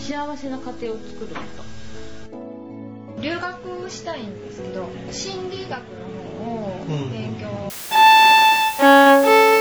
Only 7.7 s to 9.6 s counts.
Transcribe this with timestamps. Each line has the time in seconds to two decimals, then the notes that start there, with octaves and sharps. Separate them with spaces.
7.94 A5
8.81 C#4
9.25 A4